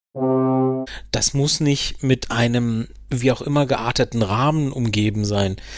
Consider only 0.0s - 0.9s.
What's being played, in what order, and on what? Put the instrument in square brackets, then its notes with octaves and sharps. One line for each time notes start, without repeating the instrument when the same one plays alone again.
[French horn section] C3